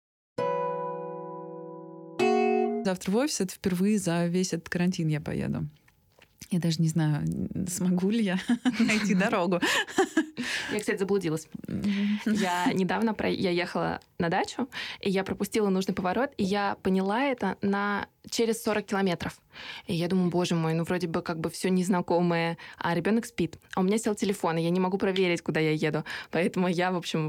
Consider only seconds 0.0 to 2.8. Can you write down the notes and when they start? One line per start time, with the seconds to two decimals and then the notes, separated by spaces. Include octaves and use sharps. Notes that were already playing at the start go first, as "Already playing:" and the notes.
0.38 E3 F#3 B4
2.20 A#3 F#4 G#4 F5 C7